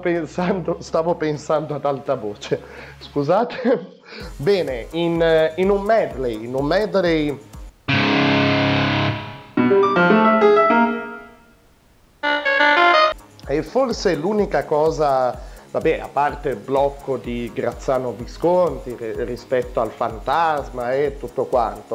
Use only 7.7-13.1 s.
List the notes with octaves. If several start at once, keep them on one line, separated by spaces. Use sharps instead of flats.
G#2 C#3
B2
G3
D6
F3
A3
E5
G#4
E5
A#3
D4
C#5
D4
F4
D#5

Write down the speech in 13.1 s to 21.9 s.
è forse l'unica cosa Vabbè, a parte il blocco di Grazzano Visconti ri- rispetto al fantasma e tutto quanto,